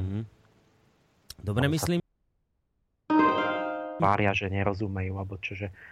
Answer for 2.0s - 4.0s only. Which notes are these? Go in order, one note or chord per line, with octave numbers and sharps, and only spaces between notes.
D#4
C5
G5
F5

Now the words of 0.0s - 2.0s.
Mm-hmm. Dobre, alebo myslím...